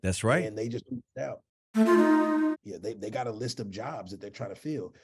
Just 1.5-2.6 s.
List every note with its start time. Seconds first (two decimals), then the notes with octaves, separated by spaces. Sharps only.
1.75 A3
1.86 F4
1.98 D#4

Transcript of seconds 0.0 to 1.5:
That's right. And they just out.